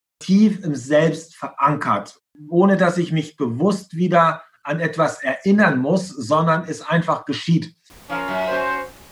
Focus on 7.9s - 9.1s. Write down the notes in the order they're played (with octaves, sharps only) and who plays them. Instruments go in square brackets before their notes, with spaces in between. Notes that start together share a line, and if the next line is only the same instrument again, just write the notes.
[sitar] F3 [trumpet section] C#4 F4 A#4 F5
[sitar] F#2
[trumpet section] C#4 F#4 C5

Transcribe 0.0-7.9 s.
tief im Selbst verankert, ohne dass ich mich bewusst wieder an etwas erinnern muss, sondern es einfach geschieht.